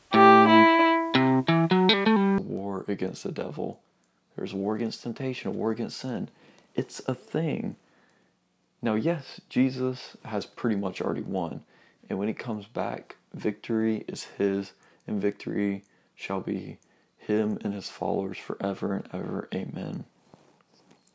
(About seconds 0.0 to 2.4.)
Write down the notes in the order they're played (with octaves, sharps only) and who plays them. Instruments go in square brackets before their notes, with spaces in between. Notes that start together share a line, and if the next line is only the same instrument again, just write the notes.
[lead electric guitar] A2 [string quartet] G4
[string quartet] E4
[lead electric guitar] C3
E3
F#3
A3
G3
A3
G3